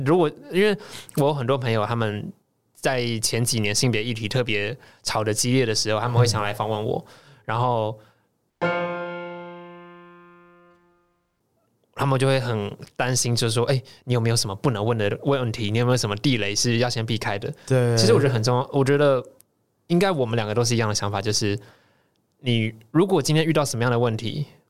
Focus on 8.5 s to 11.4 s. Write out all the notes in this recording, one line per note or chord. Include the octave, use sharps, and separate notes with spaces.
F3 C5 F6 C#7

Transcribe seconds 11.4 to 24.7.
他们就会很担心，就是说，哎、你有没有什么不能问的问题？你有没有什么地雷是要先避开的？对，其实我觉得很重要。我觉得应该我们两个都是一样的想法，就是你如果今天遇到什么样的问题，